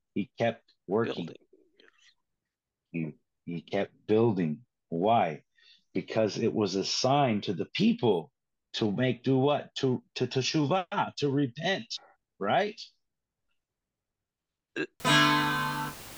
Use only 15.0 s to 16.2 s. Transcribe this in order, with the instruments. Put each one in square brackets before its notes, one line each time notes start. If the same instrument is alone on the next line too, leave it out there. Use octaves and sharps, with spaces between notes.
[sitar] D3 A3 B3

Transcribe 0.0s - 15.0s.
He kept working. Building. He he kept building. Why? Because it was a sign to the people to make do what? To to teshuvah, to repent, right?